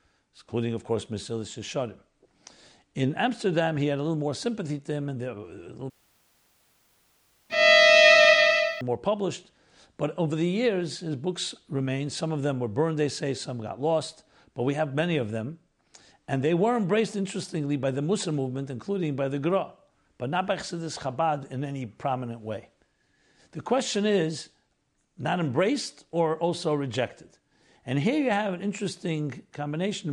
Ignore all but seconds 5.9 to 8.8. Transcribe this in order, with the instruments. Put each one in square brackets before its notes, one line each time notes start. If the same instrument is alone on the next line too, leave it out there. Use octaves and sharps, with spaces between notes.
[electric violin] D#5 E5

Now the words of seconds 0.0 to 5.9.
including, of course, Mesilas Yesharim. In Amsterdam, he had a little more sympathy to him and they were a little